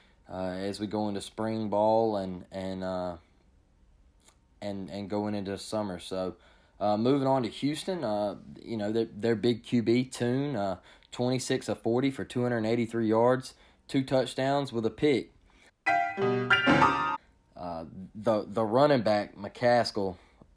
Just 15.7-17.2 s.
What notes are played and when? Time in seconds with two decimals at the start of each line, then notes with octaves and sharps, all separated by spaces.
15.86 F5 G5 B6 D#7
16.17 B2 G3
16.50 F6 G6 A6 B6 D7 F7
16.66 C#2 D3 E3 C4 C#4
16.81 A5 A#5 C6 D6 D#6